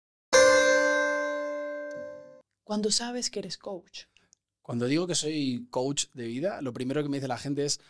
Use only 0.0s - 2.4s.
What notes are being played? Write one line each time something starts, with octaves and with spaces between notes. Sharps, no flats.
D4 C5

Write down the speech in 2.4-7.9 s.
cuando sabes que eres coach? Cuando digo que soy coach de vida, lo primero que me dice la gente es,